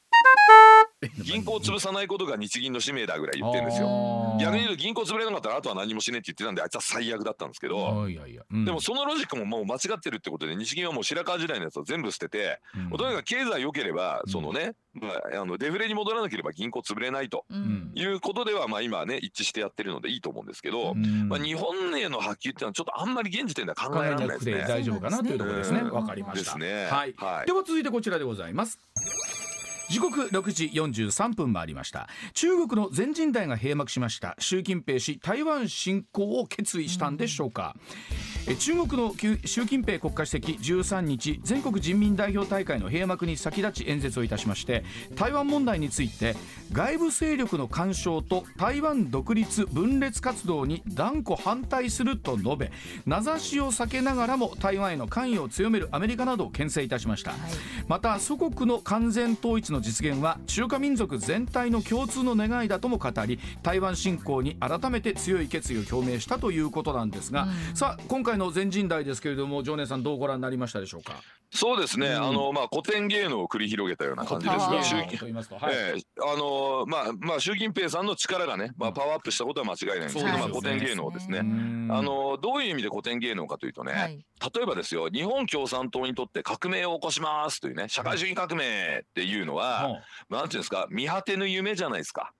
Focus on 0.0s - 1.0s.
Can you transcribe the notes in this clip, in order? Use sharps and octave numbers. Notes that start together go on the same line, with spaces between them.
A#5
C5
G#5
A4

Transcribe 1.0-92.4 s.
銀行を潰さないことが日銀の使命だぐらい言ってるんですよ。逆に言うと銀行潰れなかったらあとは何もしねえって言ってたんであいつは最悪だったんですけど。いやいや、うん。でもそのロジックももう間違ってるってことで日銀はもう白川時代のやつを全部捨てて、とにかく経済良ければうんそのね、まあ、あのデフレに戻らなければ銀行潰れないとうんいうことではまあ今はね一致してやってるのでいいと思うんですけど、うんまあ、日本への波及っていうのはちょっとあんまり現時点では考考えられないくてですね。大丈夫かなというところですね。うんわかりました。ねはい。はいでは続いてこちらでございます。時刻6時43分回りました。中国の全人代が閉幕しました。習近平氏台湾侵攻を決意したんでしょうか、え中国の 習近平国家主席13日全国人民代表大会の閉幕に先立ち演説をいたしまして台湾問題について 外部勢力の干渉と台湾独立分裂活動に断固反対すると述べ名指しを避けながらも台湾への関与を強めるアメリカなどを牽制いたしました、また祖国の完全統一の実現は中華民族全体の共通の願いだとも語り台湾侵攻に改めて強い決意を表明したということなんですが、さあ今回の全人代ですけれども常念さんどうご覧になりましたでしょうか？そうですね、うん。あのまあ古典芸能を繰り広げたような感じですが、習と言いますと、はい。ええ。あのまあまあ習近平さんの力がね、まあパワーアップしたことは間違いないんですけど、まあ古典芸能ですね。うん。あのどういう意味で古典芸能かというとね、はい。例えばですよ日本共産党にとって革命を起こしますというね社会主義革命っていうのは、なんていうんですか見果てぬ夢じゃないですか。